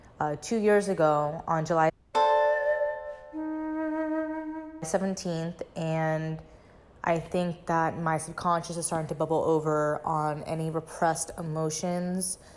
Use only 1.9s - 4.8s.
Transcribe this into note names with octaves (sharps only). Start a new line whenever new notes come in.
A4 C5 D5 F#5
D#4